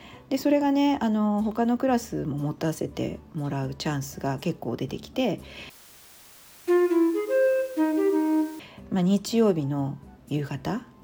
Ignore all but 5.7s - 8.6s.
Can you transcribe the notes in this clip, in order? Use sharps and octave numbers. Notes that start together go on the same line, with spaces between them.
F4
E4
G#4
C5
D#4
G4
D#4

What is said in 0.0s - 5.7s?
でそれがねあの他のクラスも持たせてもらうチャンスが結構出てきて、